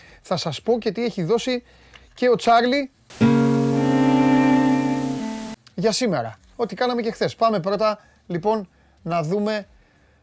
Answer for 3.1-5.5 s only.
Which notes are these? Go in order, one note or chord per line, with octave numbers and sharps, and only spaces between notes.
C#3 A#3
C4 D4
A3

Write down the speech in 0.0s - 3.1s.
θα σας πω και τι έχει δώσει και ο Τσάρλι